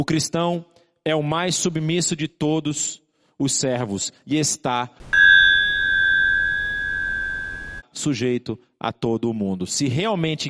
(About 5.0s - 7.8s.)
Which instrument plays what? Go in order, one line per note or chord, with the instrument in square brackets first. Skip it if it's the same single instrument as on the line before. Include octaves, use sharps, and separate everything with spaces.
[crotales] G6 G#6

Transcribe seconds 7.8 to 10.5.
sujeito a todo o mundo. Se realmente